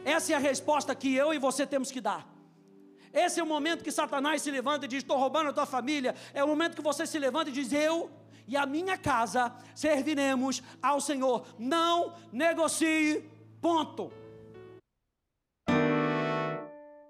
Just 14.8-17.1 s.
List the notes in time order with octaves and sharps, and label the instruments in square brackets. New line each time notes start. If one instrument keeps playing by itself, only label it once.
[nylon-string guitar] D#3 B3 [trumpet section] A3 F#4 E5 [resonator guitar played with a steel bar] D4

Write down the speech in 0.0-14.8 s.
Essa é a resposta que eu e você temos que dar. Esse é o momento que Satanás se levanta e diz: Estou roubando a tua família. É o momento que você se levanta e diz: Eu e a minha casa serviremos ao Senhor. Não negocie, ponto.